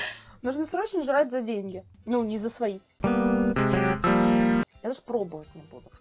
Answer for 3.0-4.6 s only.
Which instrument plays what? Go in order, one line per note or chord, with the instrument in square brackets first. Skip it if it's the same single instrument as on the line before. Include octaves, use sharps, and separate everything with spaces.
[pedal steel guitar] G3 A#3 B3
[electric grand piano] C3 G#3
[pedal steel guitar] F#3 G4
[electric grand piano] F3 G3 [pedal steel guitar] A#3 E6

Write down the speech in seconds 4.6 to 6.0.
Я даже пробовать не буду.